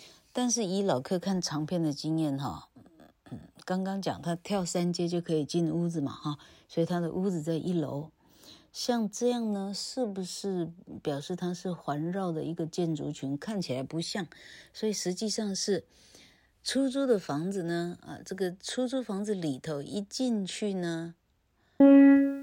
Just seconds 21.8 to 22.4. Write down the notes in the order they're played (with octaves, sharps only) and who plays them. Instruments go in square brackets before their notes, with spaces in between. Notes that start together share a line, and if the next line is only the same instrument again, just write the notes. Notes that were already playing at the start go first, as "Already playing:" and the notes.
Already playing: [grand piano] C#4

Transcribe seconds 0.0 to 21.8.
但是以老客看长片的经验哈。刚刚讲他跳三阶就可以进屋子嘛，哈，所以他的屋子在一楼。像这样呢，是不是表示它是环绕的一个建筑群？看起来不像，所以实际上是出租的房子呢。啊，这个出租房子里头一进去呢，